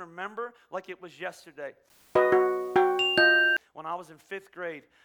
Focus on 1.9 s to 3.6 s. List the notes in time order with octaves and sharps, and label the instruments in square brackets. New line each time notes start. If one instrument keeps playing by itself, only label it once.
[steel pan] F#4 B4 D#5
F#4
F#4 G5
[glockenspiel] F7
[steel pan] F4 D#5 [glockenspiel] G6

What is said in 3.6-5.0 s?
when I was in fifth grade.